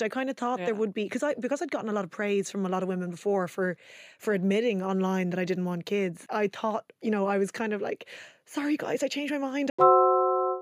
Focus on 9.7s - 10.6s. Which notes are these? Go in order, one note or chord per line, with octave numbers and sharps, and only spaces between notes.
F#4 C5 F#5 C6 E6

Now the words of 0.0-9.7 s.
I kind of thought Yeah. there would be because I because I'd gotten a lot of praise from a lot of women before for for admitting online that I didn't want kids. I thought, you know, I was kind of like, sorry guys, I changed my mind.